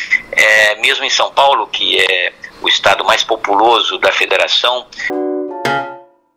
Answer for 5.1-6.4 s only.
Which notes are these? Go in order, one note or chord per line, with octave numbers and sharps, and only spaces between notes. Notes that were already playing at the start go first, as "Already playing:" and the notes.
Already playing: D4 F#4 B4 D5 F#5
F4 G#4 C#5 F5 A5
C#3